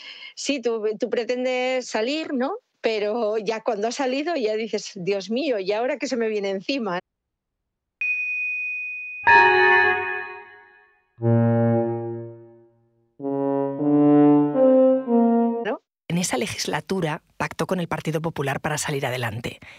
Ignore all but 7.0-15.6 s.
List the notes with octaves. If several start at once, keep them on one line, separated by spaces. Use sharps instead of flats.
D#7
F#4 G#4 A#5 G#6 A6 D#7
A#2
C#3
D3
C4
A#3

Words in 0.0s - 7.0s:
sí, tú, tú pretendes salir, ¿no? Pero ya cuando has salido ya dices, Dios mío, ¿y ahora qué se me viene encima?